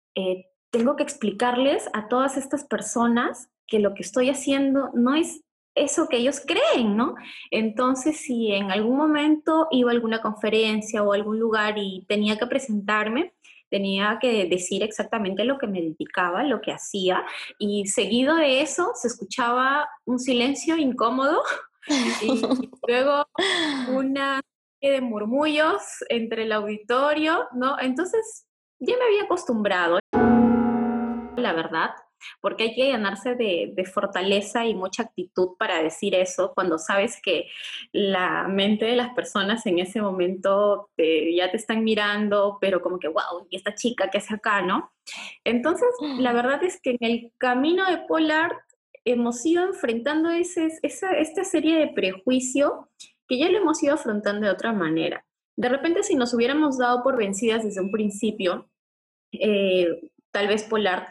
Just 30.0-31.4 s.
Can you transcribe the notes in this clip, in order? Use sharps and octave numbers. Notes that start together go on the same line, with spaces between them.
C2 A#3 B3 G#4 A4 G#5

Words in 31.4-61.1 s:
la verdad, porque hay que llenarse de, fortaleza y mucha actitud para decir eso cuando sabes que la mente de las personas en ese momento ya te están mirando, pero como que, wow, ¿y esta chica qué hace acá, no? Entonces, la verdad es que en el camino de Polar hemos ido enfrentando ese, esa, esta serie de prejuicio que ya lo hemos ido afrontando de otra manera. De repente, si nos hubiéramos dado por vencidas desde un principio, eh, tal vez Polar